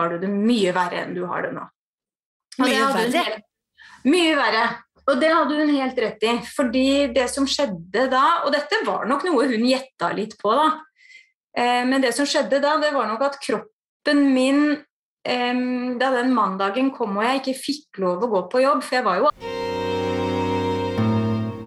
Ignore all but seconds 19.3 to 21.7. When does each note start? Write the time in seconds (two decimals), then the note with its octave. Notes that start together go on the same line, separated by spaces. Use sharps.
19.41 G2 F#3 C4 A#4 C5
20.98 A2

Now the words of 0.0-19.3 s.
har du det mye verre enn du har det nå. mye verre? Mye verre. Og det hadde hun helt rett i. Fordi det som skjedde da Og dette var nok noe hun gjetta litt på, da. Eh, men det som skjedde da, det var nok at kroppen min Da den mandagen kom og jeg ikke fikk lov å gå på jobb, for jeg var jo